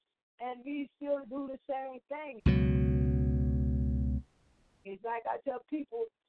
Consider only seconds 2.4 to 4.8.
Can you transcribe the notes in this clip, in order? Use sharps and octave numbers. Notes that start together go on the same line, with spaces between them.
C#2 B2 F#3